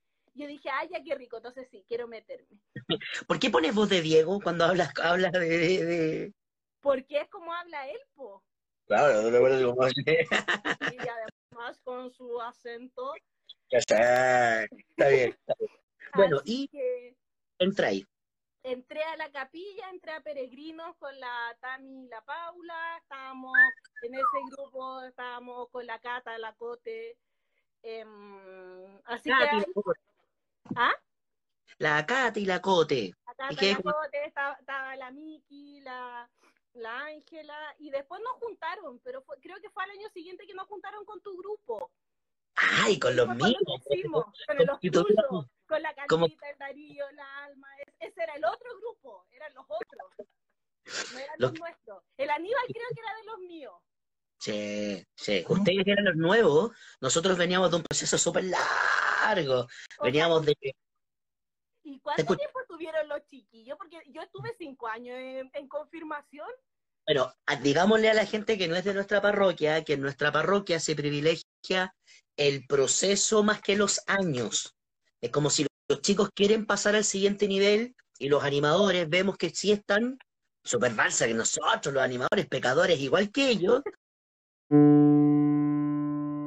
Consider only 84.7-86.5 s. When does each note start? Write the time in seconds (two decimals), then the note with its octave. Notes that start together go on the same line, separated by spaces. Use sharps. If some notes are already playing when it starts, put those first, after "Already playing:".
Already playing: D3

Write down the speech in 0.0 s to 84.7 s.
yo dije, ay, ya qué rico, entonces sí, quiero meterme. ¿Por qué pones voz de Diego cuando hablas, hablas de, de- de- Porque es como habla él, po. Claro, no recuerdo cómo Y además con su acento. Ya está, está bien. está bien. Bueno, Así y que entra ahí. Entré a la capilla, entré a Peregrinos con la Tami y la Paula, estábamos en ese grupo, estábamos con la Cata, la Cote, em, así que ¿ah? La Cata y la Cote. la Cata, ¿Y la Cote, estaba, estaba la Miki, la la Ángela, y después nos juntaron, pero fue- creo que fue al año siguiente que nos juntaron con tu grupo. Ay, con los míos. hicimos, con Con los con la como- Carlita, el Darío, la Alma, es- ese era el otro grupo, eran los otros, no eran Los- los nuestros. El Aníbal creo que era de los míos. Sí, sí. Ustedes eran los nuevos. Nosotros veníamos de un proceso súper largo. Veníamos de. ¿Y cuánto tiempo tuvieron los chiquillos? Porque yo estuve cinco años en, en confirmación. Bueno, a- digámosle a la gente que no es de nuestra parroquia, que en nuestra parroquia se privilegia el proceso más que los años. Es como si los chicos quieren pasar al siguiente nivel y los animadores vemos que sí están súper balsa que nosotros, los animadores, pecadores igual que ellos,